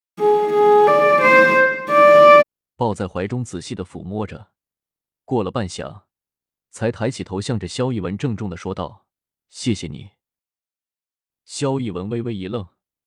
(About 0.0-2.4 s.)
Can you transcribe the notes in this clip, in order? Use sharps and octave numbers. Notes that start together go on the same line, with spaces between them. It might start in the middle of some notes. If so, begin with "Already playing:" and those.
G#4
G#4
D5
C5
D5